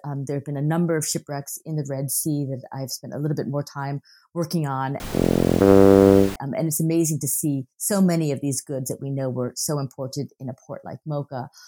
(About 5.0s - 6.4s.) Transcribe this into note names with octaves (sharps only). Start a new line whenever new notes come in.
F1
G2